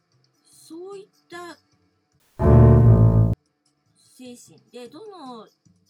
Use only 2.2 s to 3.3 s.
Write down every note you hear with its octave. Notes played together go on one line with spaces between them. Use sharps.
D2 A#2
A1